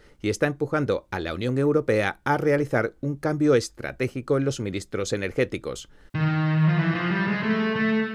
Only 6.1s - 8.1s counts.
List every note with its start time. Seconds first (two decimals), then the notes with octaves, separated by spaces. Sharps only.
6.15 D#3
6.68 F3
6.79 E3
6.95 F3
7.11 G3
7.28 G#3
7.43 A3
7.76 A3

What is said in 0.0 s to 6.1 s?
y está empujando a la Unión Europea a realizar un cambio estratégico en los suministros energéticos.